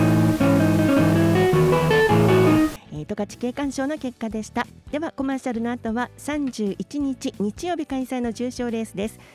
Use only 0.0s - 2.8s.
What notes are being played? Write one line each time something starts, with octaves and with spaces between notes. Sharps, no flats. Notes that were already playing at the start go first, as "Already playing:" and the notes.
Already playing: A2 E3 D#4
G#2 E3 C#4
D#4
D#4
C#4
G#2 E3 D#4
E4
F#4
E2 D#3 F#4
B4
A4
A2 E3 G#4
F#4
D#4